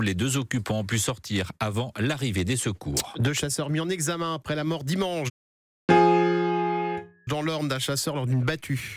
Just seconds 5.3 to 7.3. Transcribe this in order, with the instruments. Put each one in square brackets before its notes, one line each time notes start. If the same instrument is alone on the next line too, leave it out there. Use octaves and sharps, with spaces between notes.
[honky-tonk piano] F3 G#4